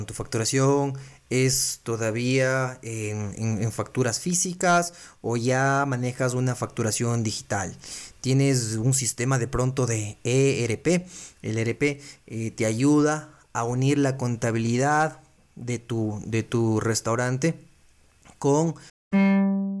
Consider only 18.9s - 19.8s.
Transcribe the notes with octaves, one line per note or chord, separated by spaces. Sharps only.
G3